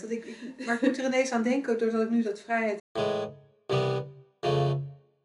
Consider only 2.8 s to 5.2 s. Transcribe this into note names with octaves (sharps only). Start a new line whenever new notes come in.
A2 E3 G#3
C2 C3 E3 G3 B3
F2 C#3 E3 A3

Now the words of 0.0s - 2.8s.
Want ik, ik, maar ik moet er ineens aan denken doordat ik nu dat vrijheid